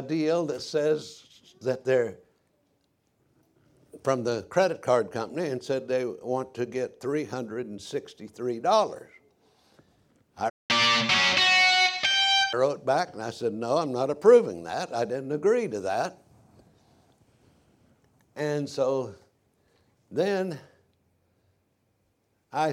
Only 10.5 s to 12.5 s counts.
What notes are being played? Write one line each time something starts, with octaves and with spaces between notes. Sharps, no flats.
A#3 D5
F#3 C#4
F#4
G5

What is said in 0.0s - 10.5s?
deal that says that they're from the credit card company and said they want to get $363. I